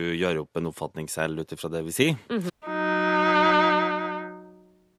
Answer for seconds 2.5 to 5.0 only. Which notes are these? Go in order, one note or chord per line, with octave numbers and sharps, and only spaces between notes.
F#3 D#4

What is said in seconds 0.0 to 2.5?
gjøre opp en oppfatning selv ut ifra det vi sier.